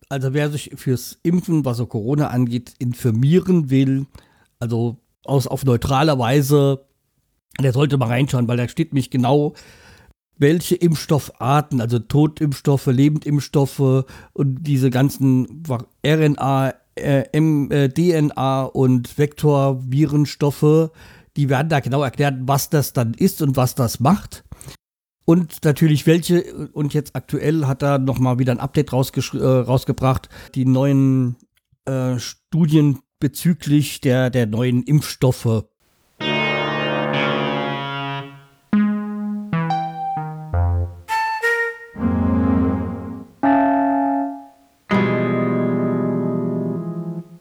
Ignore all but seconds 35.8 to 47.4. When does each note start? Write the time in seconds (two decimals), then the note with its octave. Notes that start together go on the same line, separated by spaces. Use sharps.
36.21 D2 A#2 D#4
37.14 C#3
38.73 G#3
39.53 E3
39.70 G5
40.17 D#3
40.53 F2
41.09 A5
41.42 A#4
41.96 F2 G#2 F#3 G#3 A#3 C4
43.43 C#4 E5 F5 G#5 A5 A6
44.91 B2 E3 F3 G3 G#3